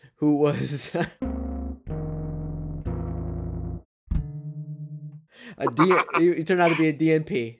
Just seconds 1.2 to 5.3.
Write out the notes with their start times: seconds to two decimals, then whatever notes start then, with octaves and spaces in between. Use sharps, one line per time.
1.22 C#2 A#3 C4
1.87 F1 D#3
2.85 A#1 F2 A#2 E3
4.11 D3 D#3